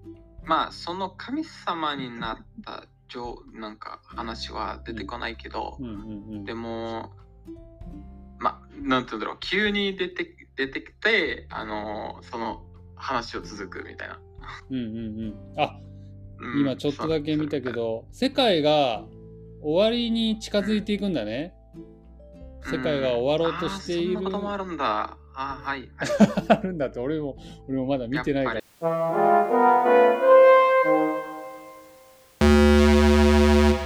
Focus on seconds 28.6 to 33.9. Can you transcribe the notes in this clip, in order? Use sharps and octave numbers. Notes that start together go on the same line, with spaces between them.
E3
G3 G#3 F4
B3 A#4
A3 C#4 F4 B4
C5
D#3
D2